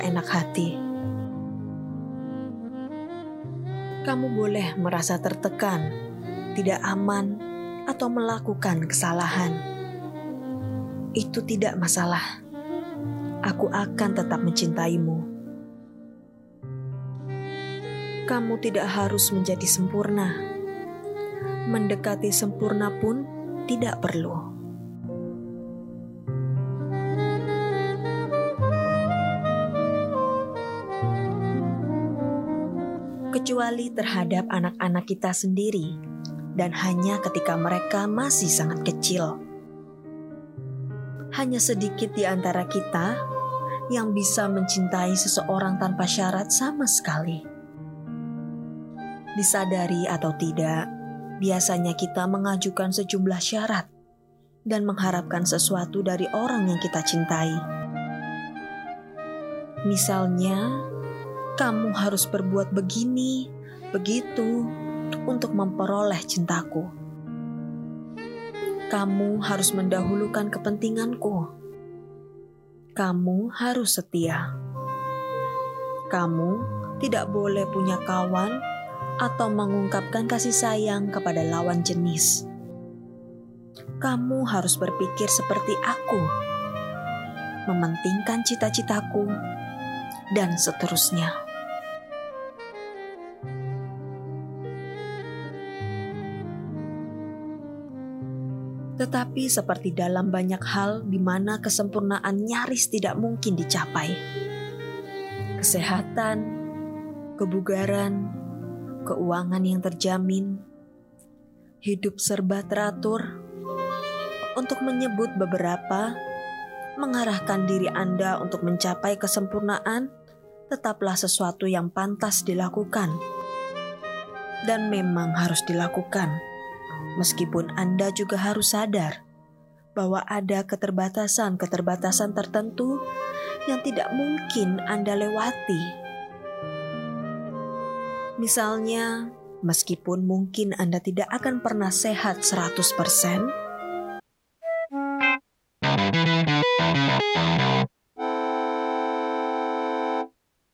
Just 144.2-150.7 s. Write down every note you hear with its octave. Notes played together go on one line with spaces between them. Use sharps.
E5
C#4
C4 C5
C#2
G2
E3
E3
D3
B4
E2
C#3
C2
G#4
E2
C2
C4 E4 A4 F#5 G5